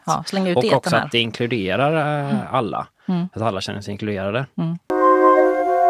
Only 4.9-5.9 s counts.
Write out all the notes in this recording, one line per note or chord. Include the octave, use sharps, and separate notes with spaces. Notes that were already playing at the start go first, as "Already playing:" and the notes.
Already playing: D#4 F#4 C5
C6
C6
D#5
F5
F#4 C5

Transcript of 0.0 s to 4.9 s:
Ja, och också att det inkluderar eh, mm. alla. Mm. Att alla känner sig inkluderade.